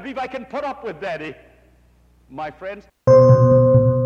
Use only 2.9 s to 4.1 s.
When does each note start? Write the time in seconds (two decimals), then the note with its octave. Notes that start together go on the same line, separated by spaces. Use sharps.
3.07 B2 C5
3.29 B2
3.51 B2
3.74 B2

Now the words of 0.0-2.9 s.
believe I can put up with daddy. My friends,